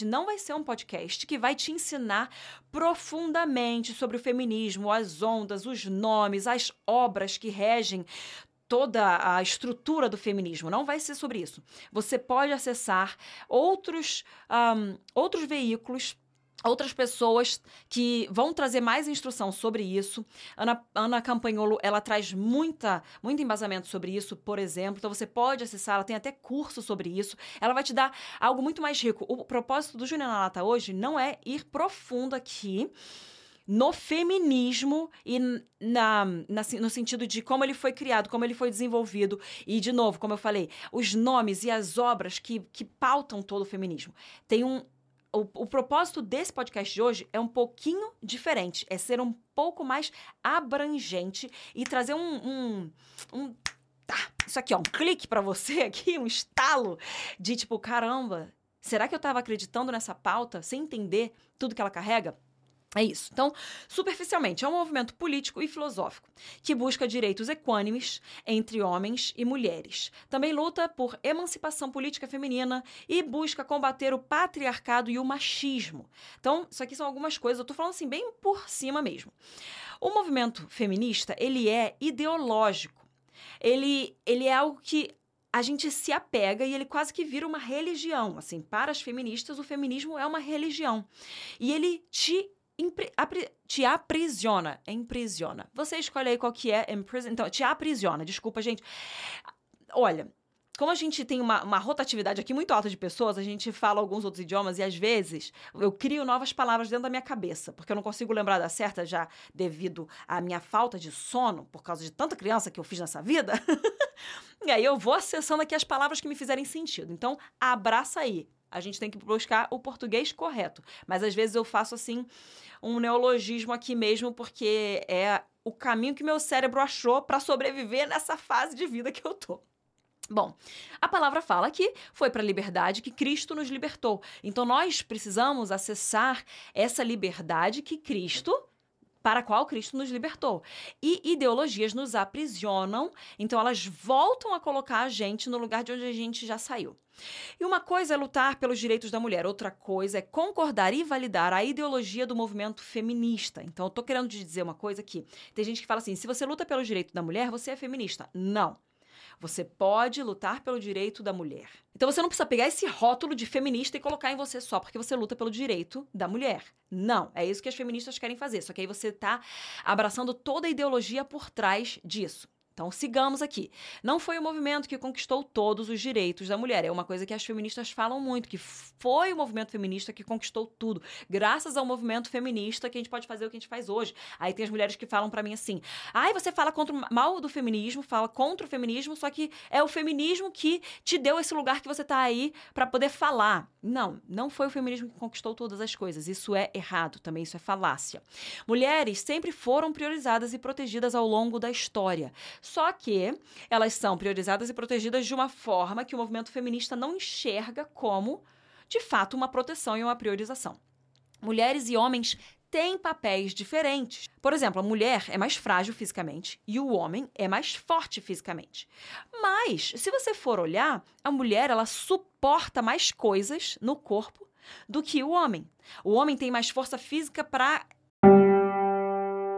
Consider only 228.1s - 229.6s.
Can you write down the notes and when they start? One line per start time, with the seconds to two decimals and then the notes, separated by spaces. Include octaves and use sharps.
228.23 G3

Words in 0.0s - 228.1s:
não vai ser um podcast que vai te ensinar profundamente sobre o feminismo, as ondas, os nomes, as obras que regem toda a estrutura do feminismo. Não vai ser sobre isso. Você pode acessar outros, um, outros veículos outras pessoas que vão trazer mais instrução sobre isso. Ana, Ana Campanholo, ela traz muita, muito embasamento sobre isso, por exemplo. Então você pode acessar, ela tem até curso sobre isso. Ela vai te dar algo muito mais rico. O propósito do Juliana Lata hoje não é ir profundo aqui no feminismo e na, na, no sentido de como ele foi criado, como ele foi desenvolvido. E, de novo, como eu falei, os nomes e as obras que, que pautam todo o feminismo. Tem um, o, o, propósito desse podcast de hoje é um pouquinho diferente. É ser um pouco mais abrangente e trazer um. um, um tá, isso aqui, ó, um clique para você aqui, um estalo de tipo, caramba, será que eu tava acreditando nessa pauta sem entender tudo que ela carrega? É isso. Então, superficialmente, é um movimento político e filosófico que busca direitos equânimes entre homens e mulheres. Também luta por emancipação política feminina e busca combater o patriarcado e o machismo. Então, isso aqui são algumas coisas, eu tô falando assim bem por cima mesmo. O movimento feminista, ele é ideológico. Ele, ele é algo que a gente se apega e ele quase que vira uma religião. Assim, para as feministas, o feminismo é uma religião. E ele te te aprisiona. Imprisiona. Você escolhe aí qual que é imprison. Então, te aprisiona. Desculpa, gente. Olha, como a gente tem uma, uma, rotatividade aqui muito alta de pessoas, a gente fala alguns outros idiomas e às vezes eu crio novas palavras dentro da minha cabeça, porque eu não consigo lembrar da certa já devido à minha falta de sono, por causa de tanta criança que eu fiz nessa vida. e aí eu vou acessando aqui as palavras que me fizerem sentido. Então, abraça aí a gente tem que buscar o português correto. Mas às vezes eu faço assim um neologismo aqui mesmo, porque é o caminho que meu cérebro achou para sobreviver nessa fase de vida que eu tô. Bom, a palavra fala que foi para a liberdade que Cristo nos libertou. Então nós precisamos acessar essa liberdade que Cristo para a qual Cristo nos libertou. E ideologias nos aprisionam, então elas voltam a colocar a gente no lugar de onde a gente já saiu. E uma coisa é lutar pelos direitos da mulher, outra coisa é concordar e validar a ideologia do movimento feminista. Então, eu tô querendo te dizer uma coisa aqui. Tem gente que fala assim: se você luta pelo direito da mulher, você é feminista. Não. Você pode lutar pelo direito da mulher. Então você não precisa pegar esse rótulo de feminista e colocar em você só porque você luta pelo direito da mulher. Não, é isso que as feministas querem fazer. Só que aí você está abraçando toda a ideologia por trás disso. Então, sigamos aqui. Não foi o movimento que conquistou todos os direitos da mulher. É uma coisa que as feministas falam muito, que foi o movimento feminista que conquistou tudo. Graças ao movimento feminista que a gente pode fazer o que a gente faz hoje. Aí tem as mulheres que falam para mim assim: "Ai, você fala contra mal do feminismo, fala contra o feminismo, só que é o feminismo que te deu esse lugar que você tá aí para poder falar". Não, não foi o feminismo que conquistou todas as coisas. Isso é errado, também isso é falácia. Mulheres sempre foram priorizadas e protegidas ao longo da história. Só que elas são priorizadas e protegidas de uma forma que o movimento feminista não enxerga como, de fato, uma proteção e uma priorização. Mulheres e homens têm papéis diferentes. Por exemplo, a mulher é mais frágil fisicamente e o homem é mais forte fisicamente. Mas, se você for olhar, a mulher ela suporta mais coisas no corpo do que o homem. O homem tem mais força física para